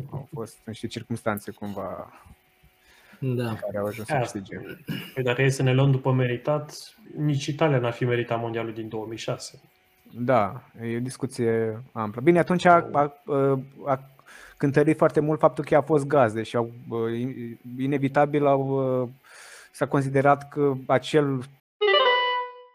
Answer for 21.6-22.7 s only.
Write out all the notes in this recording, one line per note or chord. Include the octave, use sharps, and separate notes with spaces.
G#4
G4
D5
C5
B4